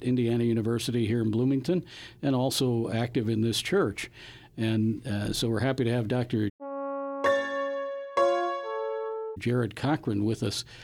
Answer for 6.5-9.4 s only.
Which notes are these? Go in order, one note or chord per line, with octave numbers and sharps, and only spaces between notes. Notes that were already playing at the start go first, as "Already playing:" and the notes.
C#4
C#5 A6
F4 C#5
A4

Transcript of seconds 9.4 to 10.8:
Jarred Cochran with us